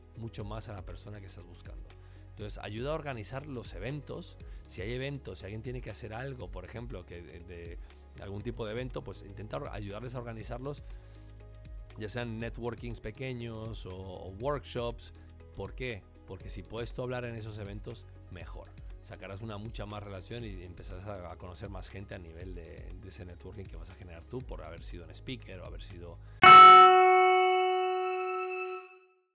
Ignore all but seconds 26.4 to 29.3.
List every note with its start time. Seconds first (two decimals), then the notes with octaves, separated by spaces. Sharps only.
26.43 F#4 E6